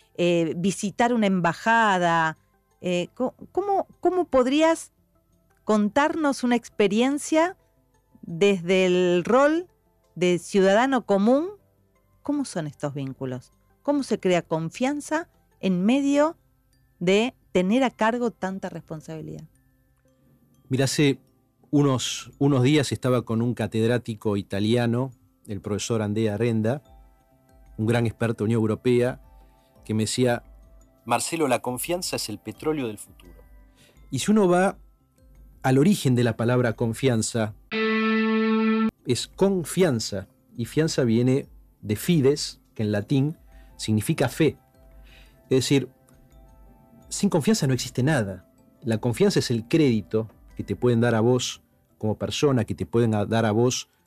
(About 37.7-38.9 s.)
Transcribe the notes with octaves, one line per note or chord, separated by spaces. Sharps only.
A3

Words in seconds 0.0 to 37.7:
eh, visitar una embajada. Eh, ¿cómo, ¿Cómo podrías contarnos una experiencia desde el rol de ciudadano común? ¿Cómo son estos vínculos? ¿Cómo se crea confianza en medio de tener a cargo tanta responsabilidad? Mira, hace unos, unos días estaba con un catedrático italiano, el profesor Andrea Arenda, un gran experto en Unión Europea, que me decía, Marcelo, la confianza es el petróleo del futuro. Y si uno va al origen de la palabra confianza,